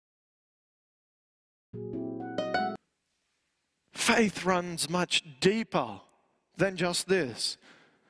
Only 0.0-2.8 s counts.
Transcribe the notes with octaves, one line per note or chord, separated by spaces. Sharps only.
A#2 F#3 G#4
C4 E4 G4
F#5
F#3 D#5
G#3 A3 E5 F#5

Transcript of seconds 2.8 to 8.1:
Faith runs much deeper than just this.